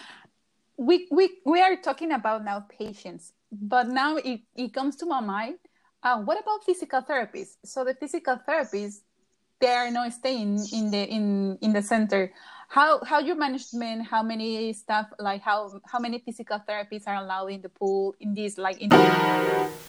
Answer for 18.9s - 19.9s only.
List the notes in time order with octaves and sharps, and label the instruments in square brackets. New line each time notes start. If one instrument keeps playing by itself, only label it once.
[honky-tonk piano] D#3 F3 G3 F#4 A#4 B4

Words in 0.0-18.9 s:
We, we, we are talking about now patients, but now it, it comes to my mind. Uh, what about physical therapies? So the physical therapies, they are not staying in the in in the center. How how your management? How many staff? Like how how many physical therapies are allowed in the pool in this like in